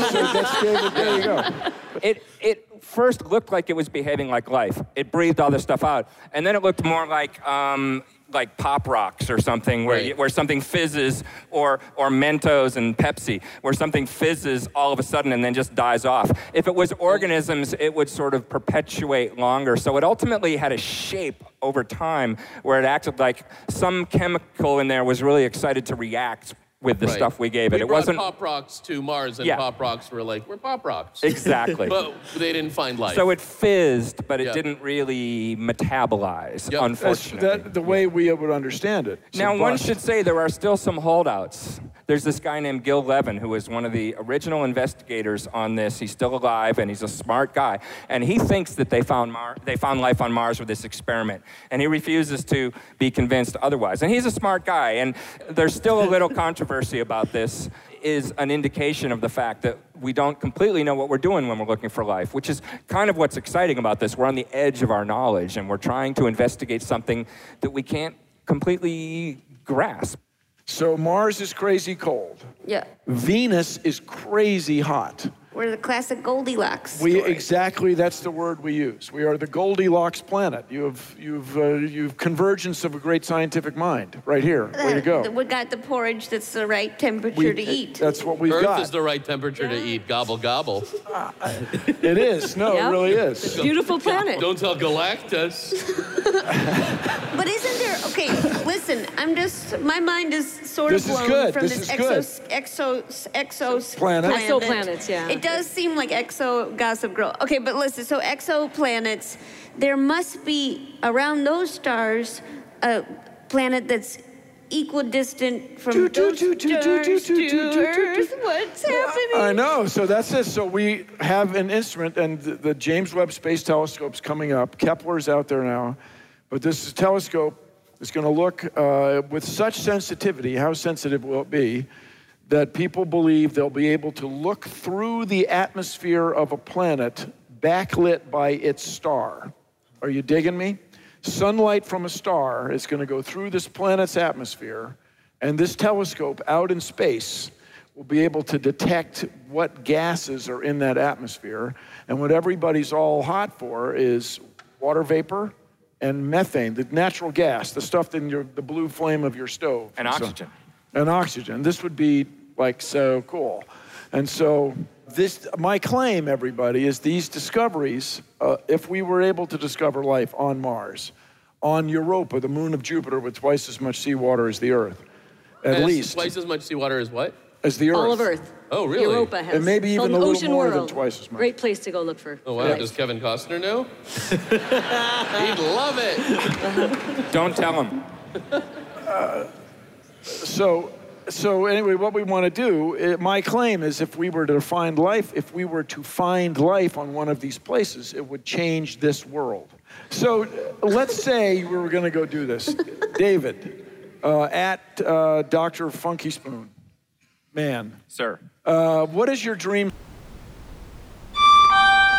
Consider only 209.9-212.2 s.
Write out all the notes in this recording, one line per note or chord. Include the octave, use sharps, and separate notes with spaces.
D6
G5